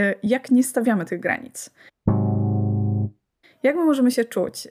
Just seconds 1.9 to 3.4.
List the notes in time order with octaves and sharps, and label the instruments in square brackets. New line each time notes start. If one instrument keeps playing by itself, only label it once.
[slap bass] G#2 C3 F#3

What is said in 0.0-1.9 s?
jak nie stawiamy tych granic?